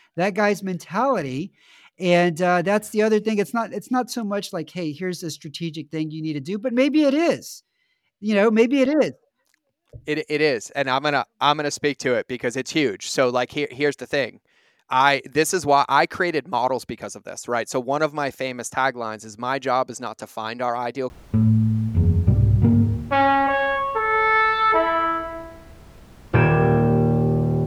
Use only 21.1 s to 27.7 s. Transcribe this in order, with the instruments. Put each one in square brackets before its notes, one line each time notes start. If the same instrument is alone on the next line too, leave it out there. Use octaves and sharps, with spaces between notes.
[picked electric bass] A2
F#1 E2
C2 G#2 B2 G3
D2 G#2 A#3
[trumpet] C#4
C#5
A4
E4
[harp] D#1 A#2 G3 G5 G#6 E7